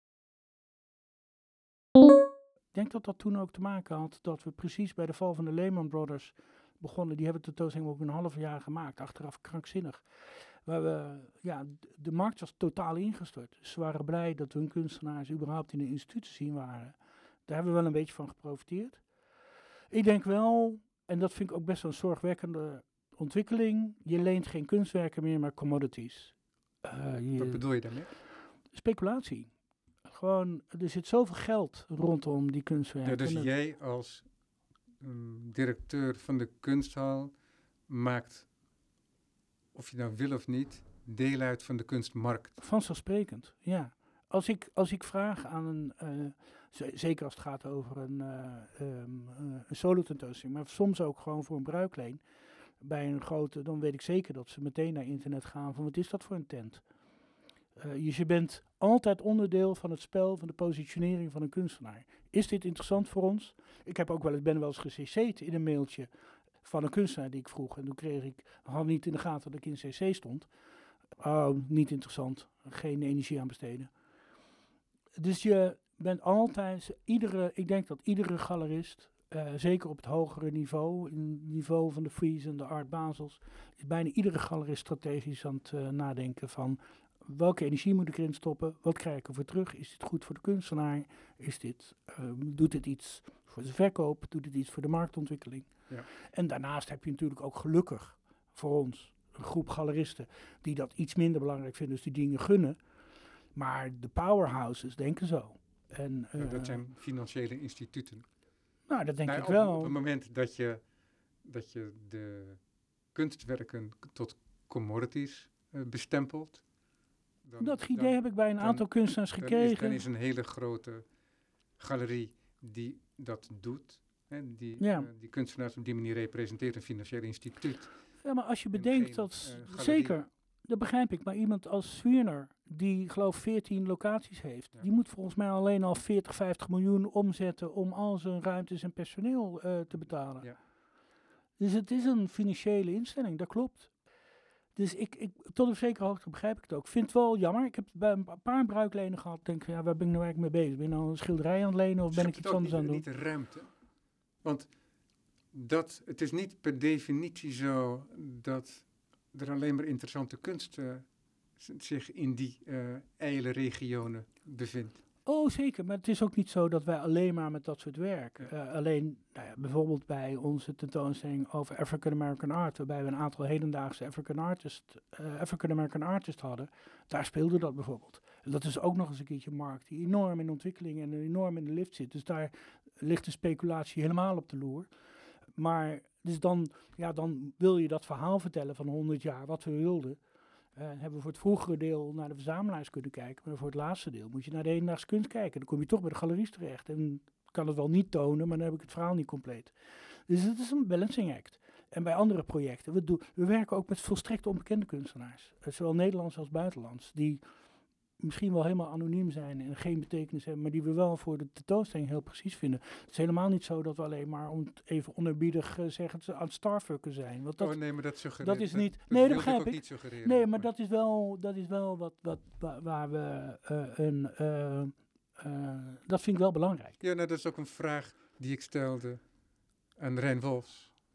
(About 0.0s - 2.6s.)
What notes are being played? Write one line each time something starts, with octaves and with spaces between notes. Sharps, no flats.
C4
D4
C#5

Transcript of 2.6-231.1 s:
Ik denk dat dat toen ook te maken had dat we precies bij de val van de Lehman Brothers begonnen. Die hebben de tentoonstelling ook een half jaar gemaakt, achteraf krankzinnig. Waar we, ja, de markt was totaal ingestort. Dus ze waren blij dat hun kunstenaars überhaupt in een instituut te zien waren. Daar hebben we wel een beetje van geprofiteerd. Ik denk wel, en dat vind ik ook best wel een zorgwekkende ontwikkeling. Je leent geen kunstwerken meer, maar commodities. Eh, je- Wat bedoel je daarmee? speculatie. Gewoon, er zit zoveel geld rondom die kunstwerken. Ja, dus jij als mm, directeur van de kunsthal maakt, of je nou wil of niet, deel uit van de kunstmarkt. Vanzelfsprekend, ja. Als ik, als ik vraag aan een, eh, zeker als het gaat over een, um, een solo tentoonstelling, maar soms ook gewoon voor een bruikleen, bij een grote, dan weet ik zeker dat ze meteen naar internet gaan van wat is dat voor een tent. Eh, je bent altijd onderdeel van het spel, van de positionering van een kunstenaar. Is dit interessant voor ons? Ik heb ook wel ben wel eens gecc'd in een mailtje van een kunstenaar die ik vroeg. En toen kreeg ik, had niet in de gaten dat ik in CC stond. Oh, niet interessant. Geen energie aan besteden. Dus je bent altijd, iedere, ik denk dat iedere galerist, eh, zeker op het hogere niveau, in het niveau van de Fries en de Art Basels, is bijna iedere galerist strategisch aan het eh, nadenken van welke energie moet ik erin stoppen, wat krijg ik ervoor terug, is dit goed voor de kunstenaar, is dit, ehm, doet dit iets voor de verkoop, doet dit iets voor de marktontwikkeling. Ja. En daarnaast heb je natuurlijk ook gelukkig voor ons een groep galeristen die dat iets minder belangrijk vinden, dus die dingen gunnen. Maar de powerhouses denken zo. En, Ja, dat eh, zijn financiële instituten. Nou, dat denk Nou, ik op, wel. Op het moment dat je, dat je de kunstwerken tot commodities eh, bestempelt. Dan- dat idee dan- heb ik bij een aantal kunstenaars is, gekregen. dan is een hele grote galerie die dat doet. Hè, die, Ja. eh, die kunstenaars op die manier representeert een financieel instituut. Ja, maar als je en bedenkt geen, dat, eh, zeker, dat begrijp ik, maar iemand als Swierner, die geloof 14 locaties heeft, Ja. die moet volgens mij alleen al 40, 50 miljoen omzetten om al zijn ruimtes en personeel eh, te betalen. Ja. Dus het is een financiële instelling, dat klopt. Dus ik, ik, tot een zekere hoogte begrijp ik het ook. Ik vind het wel jammer. Ik heb bij een pa- paar bruiklenen gehad. Denk, ja, waar ben ik nou eigenlijk mee bezig? Ben ik nou een schilderij aan het lenen of ben ik iets anders aan het doen? niet, niet de ruimte? Want dat, het is niet per definitie zo dat er alleen maar interessante kunst zich in die ijle regionen bevindt. Oh, zeker. Maar het is ook niet zo dat wij alleen maar met dat soort werk. Ja. eh, alleen, nou ja, bijvoorbeeld bij onze tentoonstelling over African American art, waarbij we een aantal hedendaagse African artist, eh, African American artist hadden, daar speelde dat bijvoorbeeld. En dat is ook nog eens een keertje een markt die enorm in ontwikkeling en enorm in de lift zit. Dus daar ligt de speculatie helemaal op de loer. Maar dus dan, ja, dan wil je dat verhaal vertellen van 100 jaar, wat we wilden. Eh, hebben we voor het vroegere deel naar de verzamelaars kunnen kijken. Maar voor het laatste deel moet je naar de hedendaagse kunst kijken. Dan kom je toch bij de galeries terecht. En kan het wel niet tonen, maar dan heb ik het verhaal niet compleet. Dus het is een balancing act. En bij andere projecten, we, we werken ook met volstrekt onbekende kunstenaars. Eh, Zowel Nederlands als buitenlands. Die misschien wel helemaal anoniem zijn en geen betekenis hebben, maar die we wel voor de tentoonstelling heel precies vinden. Het is helemaal niet zo dat we alleen maar, om het even onerbiedig eh, zeggen, aan het starfucken zijn. Want dat, oh nee, maar dat suggereert... dat is niet- Dat, nee, dat begrijp ook ik. niet suggereren. Nee, maar dat is wel, dat is wel wat, wat, wa- waar we eh, een. eh, dat vind ik wel belangrijk. Ja, nou, dat is ook een vraag die ik stelde aan Rijn Wolfs.